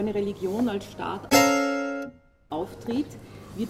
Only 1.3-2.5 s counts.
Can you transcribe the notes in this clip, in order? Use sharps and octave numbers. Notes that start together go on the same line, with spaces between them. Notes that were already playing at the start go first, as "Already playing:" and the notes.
C#4 A4 C5 F5 A#5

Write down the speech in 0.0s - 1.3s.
eine Religion als Staat